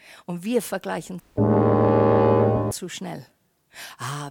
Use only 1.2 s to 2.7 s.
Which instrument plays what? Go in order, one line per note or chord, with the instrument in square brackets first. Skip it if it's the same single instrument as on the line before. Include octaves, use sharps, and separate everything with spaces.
[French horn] D#2 [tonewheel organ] A2 G#3 D4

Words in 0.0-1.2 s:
Und wir vergleichen